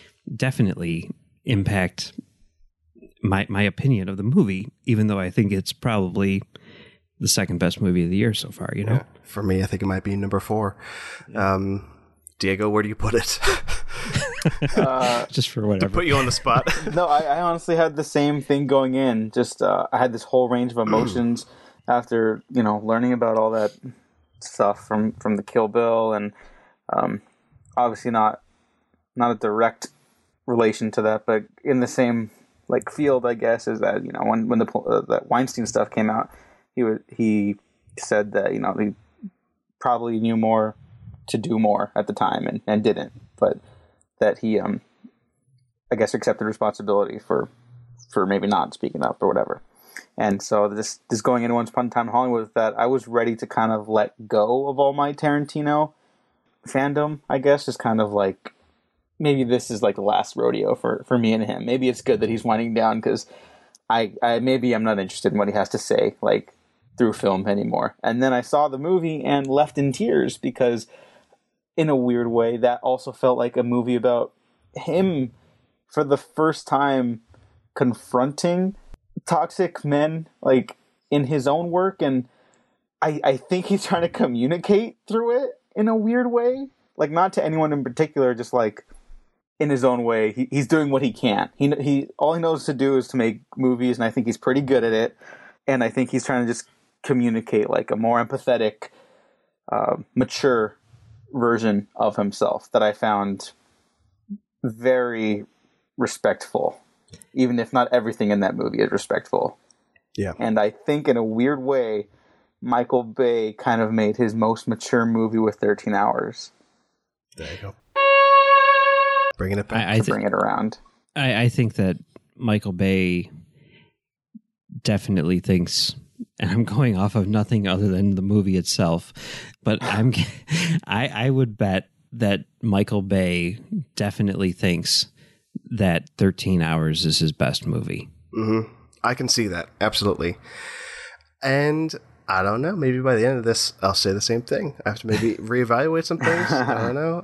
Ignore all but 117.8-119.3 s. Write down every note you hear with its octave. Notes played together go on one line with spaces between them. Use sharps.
C#5